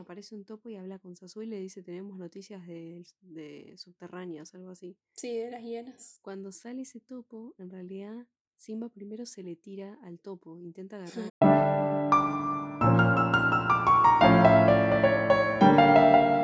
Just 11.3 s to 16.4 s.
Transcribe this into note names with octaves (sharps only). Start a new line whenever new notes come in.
D3 G3 D4 E5
D6
A#2 F3 C#4 E6
F6
E6
F6
E6
D6
C#6
A#5
A2 F3 C#4 F5
E5
D5
D5
C#5
C#5
D3 G3 A#3 G5
F5
E5
F5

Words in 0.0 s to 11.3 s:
aparece un topo y habla con Sasu y le dice tenemos noticias de, de subterráneas, algo así. Sí, de las hienas. Cuando sale ese topo, en realidad Simba primero se le tira al topo, intenta agarrar